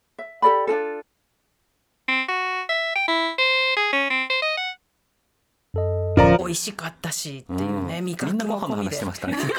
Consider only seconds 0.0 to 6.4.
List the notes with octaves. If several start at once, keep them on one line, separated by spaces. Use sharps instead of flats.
E5
G4 A4 D5 B5
D4 D#4 F4 A4
C4
F#4
E5
G5
E4
C5
G#4
C#4
C4
C5
D#5
F#5
F#2 A4 D#5
D1 F3 C#4 A#4 D5 A#5